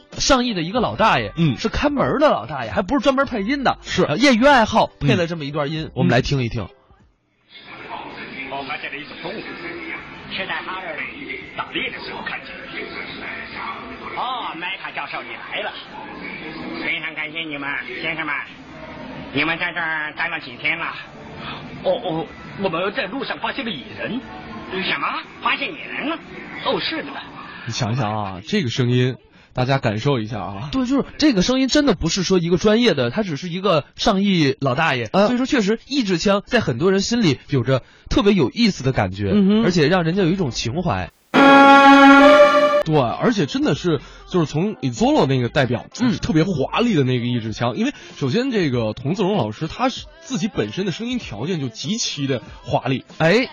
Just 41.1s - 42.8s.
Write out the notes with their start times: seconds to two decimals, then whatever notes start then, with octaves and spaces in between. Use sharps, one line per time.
41.33 C#4
42.21 D5